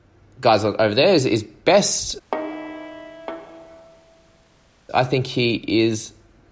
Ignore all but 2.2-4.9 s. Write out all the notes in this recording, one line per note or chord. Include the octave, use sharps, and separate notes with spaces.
D#3 E4
E3